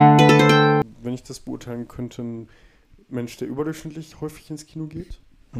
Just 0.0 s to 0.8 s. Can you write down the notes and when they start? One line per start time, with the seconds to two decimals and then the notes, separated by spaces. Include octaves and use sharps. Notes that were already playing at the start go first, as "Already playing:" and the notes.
Already playing: D3 A3 D4 F#5
0.19 B4
0.29 A4
0.39 C5
0.49 G5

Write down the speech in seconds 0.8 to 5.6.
wenn ich das beurteilen könnte, ein Mensch, der überdurchschnittlich häufig ins Kino geht.